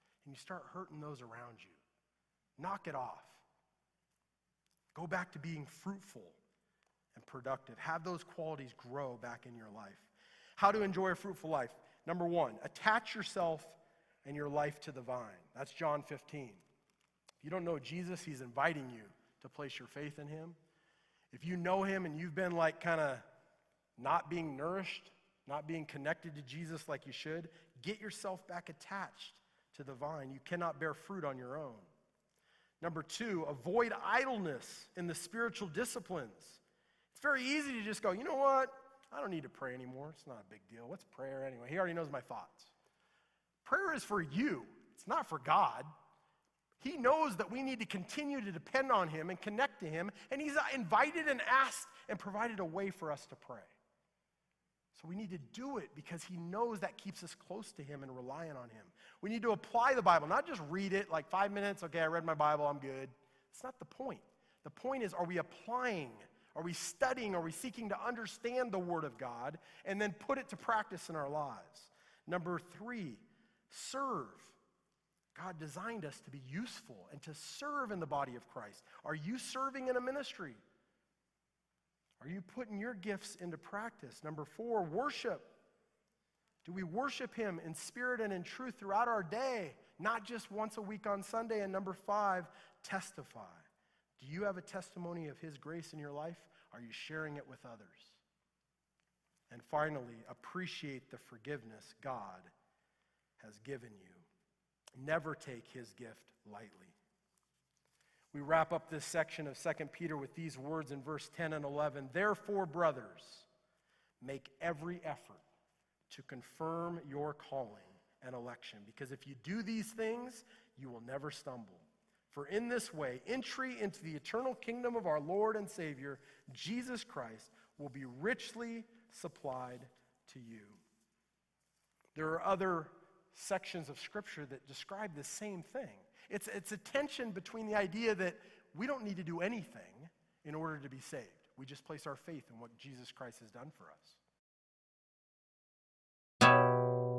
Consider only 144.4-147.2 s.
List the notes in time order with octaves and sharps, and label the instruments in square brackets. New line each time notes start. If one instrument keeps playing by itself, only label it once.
[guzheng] B2 B3 G4 C#5 E5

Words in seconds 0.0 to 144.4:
and you start hurting those around you. Knock it off. Go back to being fruitful and productive. Have those qualities grow back in your life. How to enjoy a fruitful life. Number one, attach yourself and your life to the vine. That's John 15. You don't know Jesus, he's inviting you to place your faith in him. If you know him and you've been like kind of not being nourished, not being connected to Jesus like you should, get yourself back attached to the vine. You cannot bear fruit on your own. Number two, avoid idleness in the spiritual disciplines. It's very easy to just go, you know what? I don't need to pray anymore. It's not a big deal. What's prayer anyway? He already knows my thoughts. Prayer is for you, it's not for God. He knows that we need to continue to depend on Him and connect to Him, and He's invited and asked and provided a way for us to pray. So we need to do it because he knows that keeps us close to him and reliant on him. We need to apply the Bible, not just read it like five minutes, okay, I read my Bible, I'm good. It's not the point. The point is, are we applying? Are we studying? Are we seeking to understand the Word of God and then put it to practice in our lives? Number three, serve. God designed us to be useful and to serve in the body of Christ. Are you serving in a ministry? Are you putting your gifts into practice? Number four, worship. Do we worship Him in spirit and in truth throughout our day, not just once a week on Sunday? And number five, testify. Do you have a testimony of His grace in your life? Are you sharing it with others? And finally, appreciate the forgiveness God has given you. Never take His gift lightly. We wrap up this section of 2 Peter with these words in verse 10 and 11. Therefore, brothers, make every effort to confirm your calling and election, because if you do these things, you will never stumble. For in this way, entry into the eternal kingdom of our Lord and Savior, Jesus Christ, will be richly supplied to you. There are other sections of Scripture that describe the same thing. It's, it's a tension between the idea that we don't need to do anything in order to be saved. We just place our faith in what Jesus Christ has done for us.